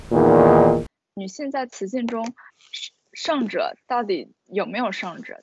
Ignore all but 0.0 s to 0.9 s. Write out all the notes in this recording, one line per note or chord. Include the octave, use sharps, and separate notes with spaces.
E2 A#2 D#3